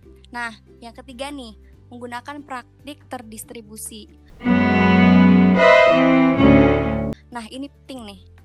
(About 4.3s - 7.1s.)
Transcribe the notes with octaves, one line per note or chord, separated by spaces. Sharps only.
F#2 G#3 B3
B4 C5 D#5 E5
E3 C4
D2 A2 C#4